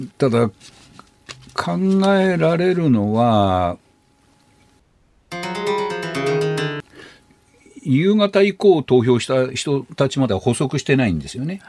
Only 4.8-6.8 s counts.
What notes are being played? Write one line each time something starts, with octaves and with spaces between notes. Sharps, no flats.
F3
F#3
G#3
G3
F#3
F3
E3
C#3
D#3
D#3
D3